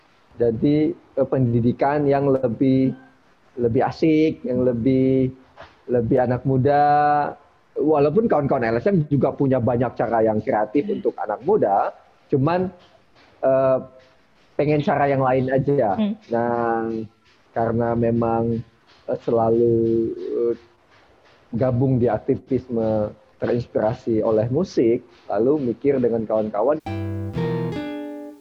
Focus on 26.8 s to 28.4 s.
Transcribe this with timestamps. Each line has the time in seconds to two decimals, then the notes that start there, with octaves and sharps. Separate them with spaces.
26.86 G2 E4 G5
27.33 B2 E3 F3 A#4
27.72 D4 G#4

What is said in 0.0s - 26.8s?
Jadi uh, pendidikan yang lebih lebih asik, yang lebih lebih anak muda, walaupun kawan-kawan LSM juga punya banyak cara yang kreatif untuk anak muda, cuman uh, pengen cara yang lain aja. Hmm. Nah, karena memang uh, selalu uh, gabung di aktivisme terinspirasi oleh musik, lalu mikir dengan kawan-kawan